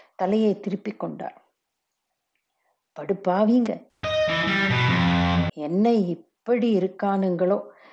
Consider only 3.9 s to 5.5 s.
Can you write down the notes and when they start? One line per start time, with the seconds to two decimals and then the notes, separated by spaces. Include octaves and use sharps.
4.04 D#5
4.29 E3
4.47 G3
4.70 B2
4.89 F2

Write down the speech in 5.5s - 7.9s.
என்ன இப்படி இருக்கானுங்களோ?